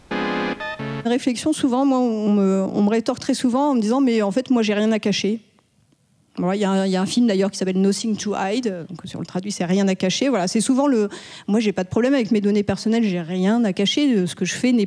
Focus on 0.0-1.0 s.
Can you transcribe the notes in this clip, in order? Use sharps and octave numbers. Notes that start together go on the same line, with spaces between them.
F3 G#3 B3 C4 D4 G#4
D#5 A5
C#3 A3